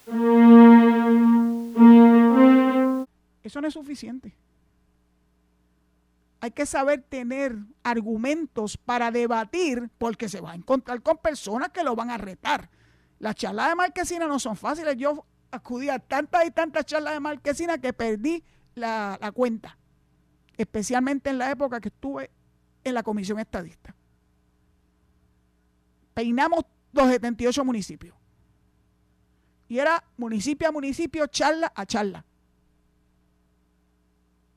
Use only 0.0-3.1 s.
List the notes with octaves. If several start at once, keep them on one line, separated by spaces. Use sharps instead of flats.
A#3
A#3
C4